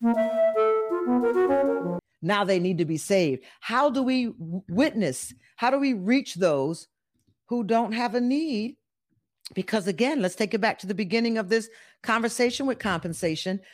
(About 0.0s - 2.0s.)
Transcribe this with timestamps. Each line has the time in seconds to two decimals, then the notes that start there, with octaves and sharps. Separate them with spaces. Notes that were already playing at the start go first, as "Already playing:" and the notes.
0.02 A#3
0.15 E5
0.55 A4
0.90 F4
1.06 B3
1.22 A#4
1.34 F#4
1.48 C#4
1.67 A#4
1.82 F3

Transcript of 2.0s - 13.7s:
Now they need to be saved. How do we witness? How do we reach those who don't have a need? Because again, let's take it back to the beginning of this conversation with compensation.